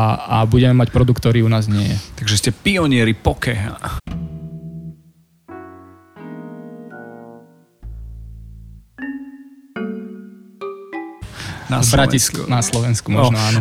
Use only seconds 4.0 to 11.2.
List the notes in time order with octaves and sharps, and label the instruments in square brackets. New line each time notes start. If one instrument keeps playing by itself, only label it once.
[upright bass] D#2 E3
[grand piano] F#2 [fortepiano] E4 F#4
[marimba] E3 B3 D4 [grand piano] G#3 D#4 [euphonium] A#3
[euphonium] A#2 [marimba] F#5 F6 F#6
[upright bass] A1
[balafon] C4 C#4
G3 A3 A#3 F#4 A4
G4 D6
E4 G5 G#5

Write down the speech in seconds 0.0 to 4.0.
a budeme mať produkt, ktorý u nás nie je. Takže ste pionieri poke